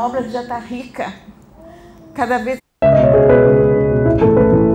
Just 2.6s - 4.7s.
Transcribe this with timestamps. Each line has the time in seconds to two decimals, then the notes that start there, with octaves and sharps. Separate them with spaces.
2.82 C#2 E5
2.92 D#5
2.97 B2
3.03 C#5
3.13 C#2 G#4
3.29 B2 B4
3.44 C#2
3.59 B2
3.76 C#2
3.91 B2
4.06 A1 E4
4.21 E3 A4
4.25 A2
4.37 A1 B4
4.52 A2 E3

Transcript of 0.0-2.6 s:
obra que já está rica, cada vez